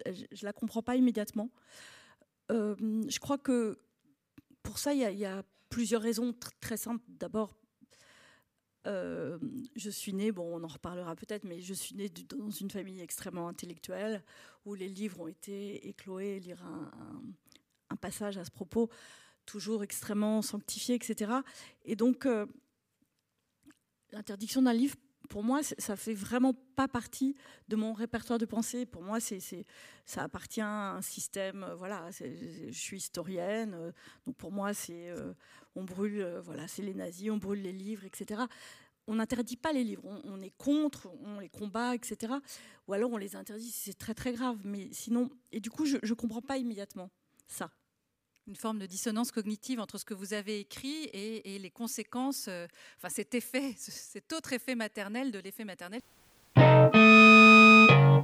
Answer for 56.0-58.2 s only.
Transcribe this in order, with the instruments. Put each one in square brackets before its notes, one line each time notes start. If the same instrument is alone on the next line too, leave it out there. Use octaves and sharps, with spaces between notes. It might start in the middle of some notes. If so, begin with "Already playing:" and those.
[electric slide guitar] C3 D#4 A4
[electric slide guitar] A3 [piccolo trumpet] D#6
[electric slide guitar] C#3 A#4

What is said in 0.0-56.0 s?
ne la comprends pas immédiatement. Euh, je crois que pour ça, il y, a plusieurs raisons très simples. D'abord, je suis née, bon, on en reparlera peut-être, mais je suis née dans une famille extrêmement intellectuelle où les livres ont été écloés. Lire un, un passage à ce propos, toujours extrêmement sanctifié, etc. Et donc, l'interdiction d'un livre pour moi, ça fait vraiment pas partie de mon répertoire de pensée. Pour moi, ça appartient à un système. Euh, voilà, je suis historienne, euh, donc pour moi, c'est euh, on brûle, voilà, c'est les nazis, on brûle les livres, etc. On n'interdit pas les livres, on, est contre, on les combat, etc. Ou alors on les interdit, c'est très très grave. Mais sinon, et du coup, je ne comprends pas immédiatement ça une forme de dissonance cognitive entre ce que vous avez écrit et, les conséquences, euh, enfin cet effet, cet autre effet maternel de l'effet maternel